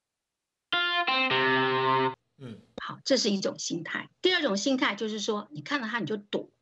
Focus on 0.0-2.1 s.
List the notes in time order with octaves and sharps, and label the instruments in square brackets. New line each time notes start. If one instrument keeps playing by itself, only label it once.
[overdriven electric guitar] F4
C4
C3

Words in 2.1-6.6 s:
嗯，好，这是一种心态。第二种心态就是说，你看到他你就躲。